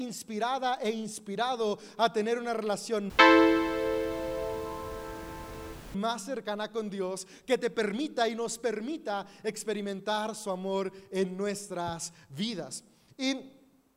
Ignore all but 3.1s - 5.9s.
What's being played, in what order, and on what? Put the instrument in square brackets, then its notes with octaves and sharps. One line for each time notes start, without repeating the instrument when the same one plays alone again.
[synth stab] E4 A4 C5